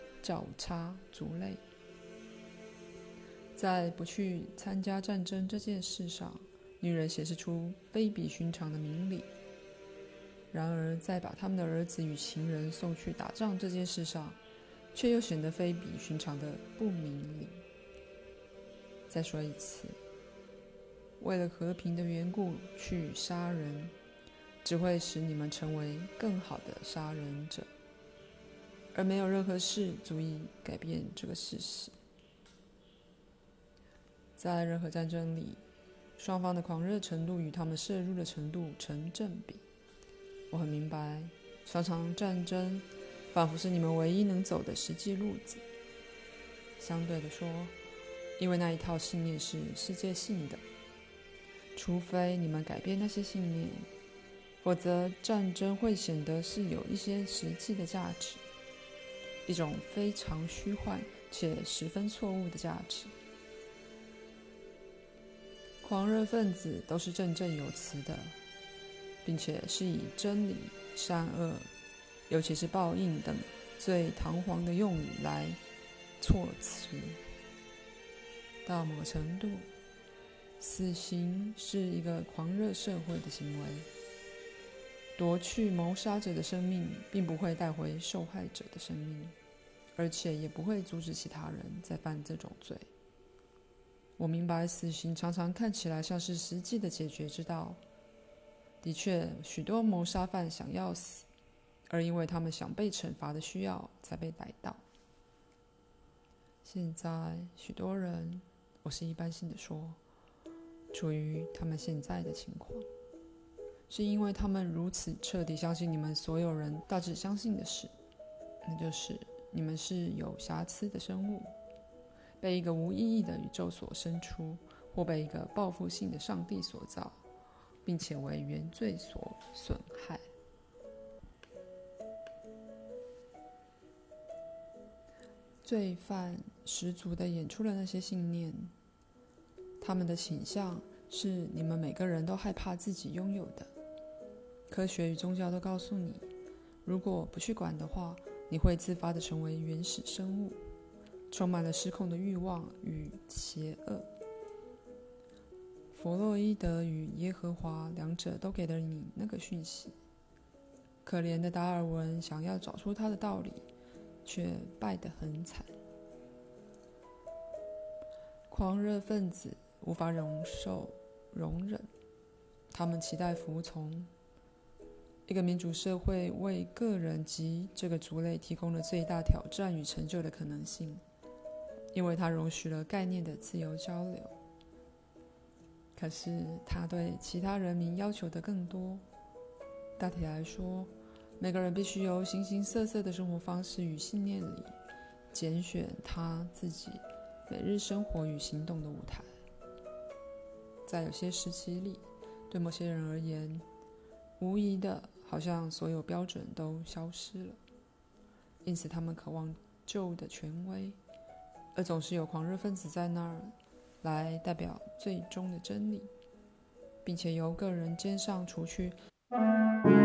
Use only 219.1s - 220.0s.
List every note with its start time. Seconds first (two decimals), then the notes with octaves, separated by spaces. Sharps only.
219.32 B3
219.37 A3
219.83 C#3 F#3 G#3 A3